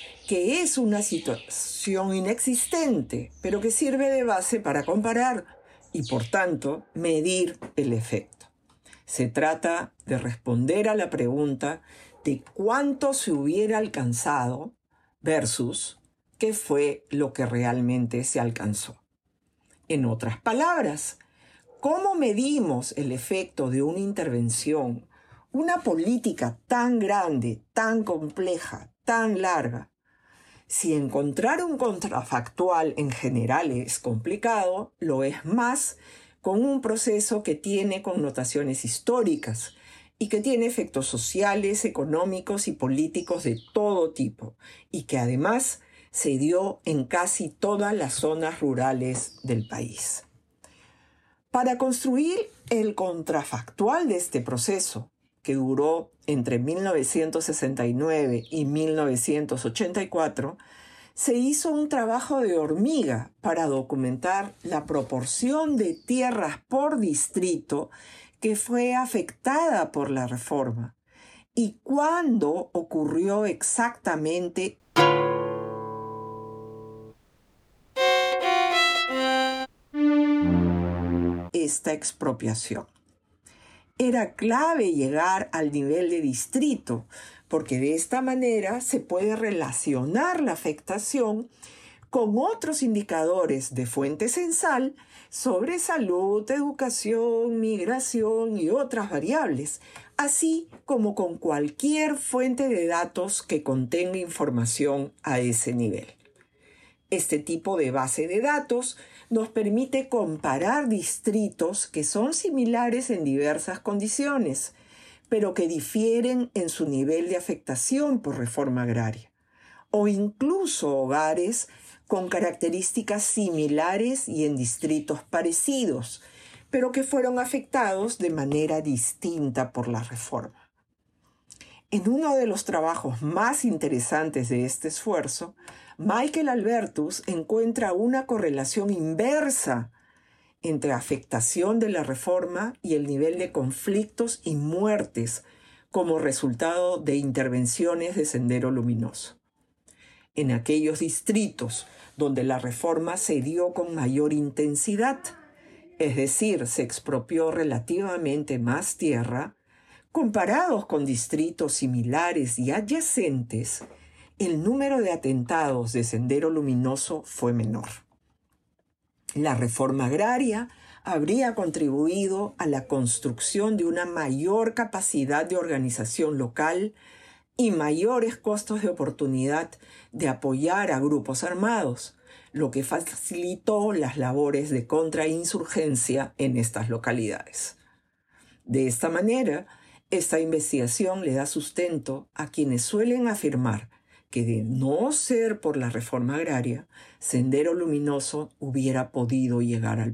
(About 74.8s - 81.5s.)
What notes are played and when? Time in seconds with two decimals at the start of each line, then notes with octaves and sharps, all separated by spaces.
74.96 A2 D3 F4 F#4 B4 C#5
77.97 F#4 C5
78.42 F4 F#4
78.73 E5
79.10 C4 G5
79.93 D4
80.41 F2